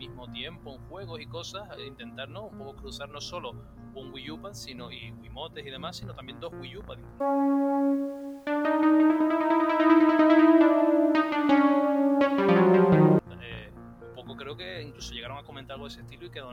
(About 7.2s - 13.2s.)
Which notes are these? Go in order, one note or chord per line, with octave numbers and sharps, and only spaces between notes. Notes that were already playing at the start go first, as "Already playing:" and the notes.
Already playing: C#4
D4
D#4
D#4
D#4
E4
D#4
E4
D#4
E4
D#4
E4
D#4
E4
D#4
E4
D#4
E4
D#4
D4
D#4
D4
C#4
C#4
G3
F3
F#3
F3
D#3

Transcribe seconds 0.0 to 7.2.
mismo tiempo en juegos y cosas, e intentar ¿no? un poco cruzar no solo un Wii U-Pad sino, y Wiimotes y demás, sino también dos Wii U-Pad.